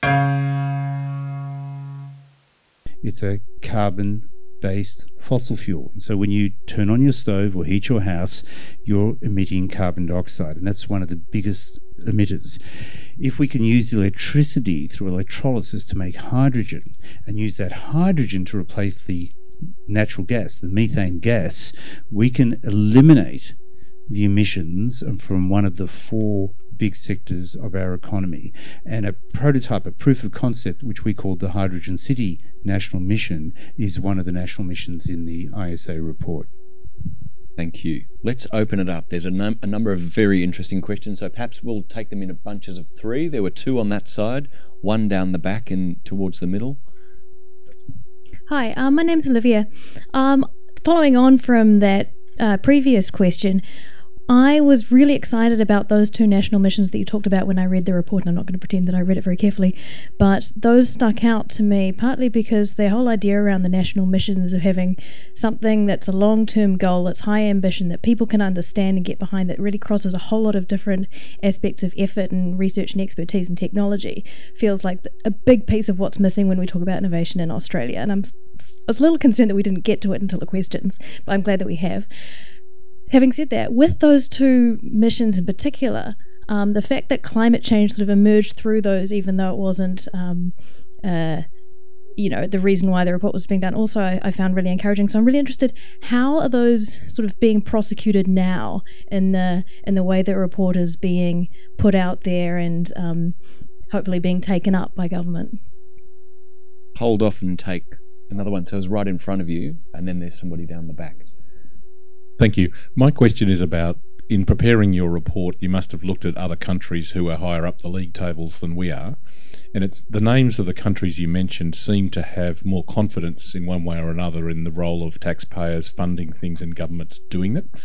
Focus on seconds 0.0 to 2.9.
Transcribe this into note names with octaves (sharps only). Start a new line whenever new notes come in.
C#3 C#5 F5 G6 C7 D7